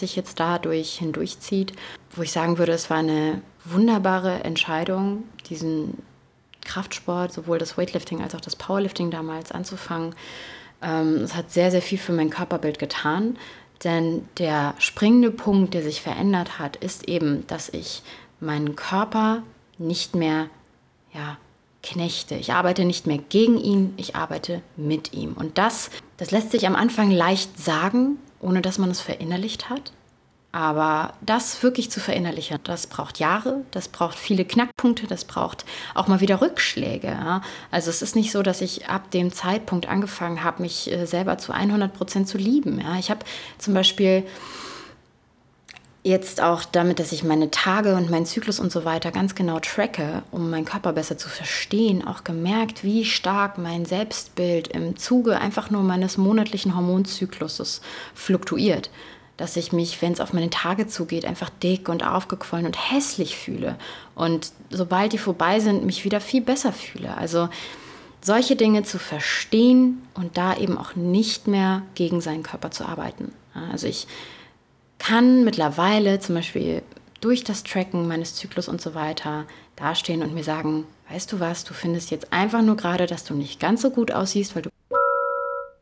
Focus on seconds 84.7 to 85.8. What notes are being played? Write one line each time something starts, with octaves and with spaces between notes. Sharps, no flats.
B4 C#5 B5 E6 F6